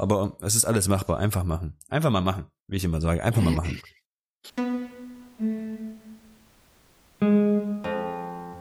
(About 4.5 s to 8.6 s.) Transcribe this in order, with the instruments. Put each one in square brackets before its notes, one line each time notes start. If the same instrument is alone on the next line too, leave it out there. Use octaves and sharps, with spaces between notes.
[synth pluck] B3
[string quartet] A3
[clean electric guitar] G#3
[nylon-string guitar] F2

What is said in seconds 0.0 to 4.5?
aber es ist alles machbar. Einfach machen. Einfach mal machen, wie ich immer sage. Einfach mal machen.